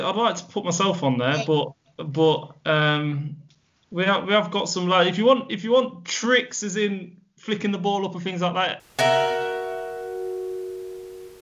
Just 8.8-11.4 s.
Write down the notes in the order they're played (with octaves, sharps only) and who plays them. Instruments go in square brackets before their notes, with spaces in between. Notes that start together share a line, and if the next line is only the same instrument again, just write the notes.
[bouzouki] F#4 A#4 E5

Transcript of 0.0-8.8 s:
I'd like to put myself on there, but but um, we have we have got some like if you want if you want tricks as in flicking the ball up and things like that.